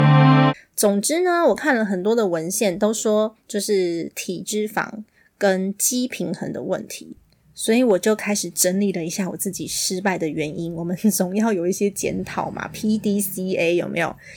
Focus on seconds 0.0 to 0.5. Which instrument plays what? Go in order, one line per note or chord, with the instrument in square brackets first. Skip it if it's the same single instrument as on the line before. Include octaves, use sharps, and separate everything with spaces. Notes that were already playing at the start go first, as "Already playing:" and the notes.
Already playing: [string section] D3 A3 C4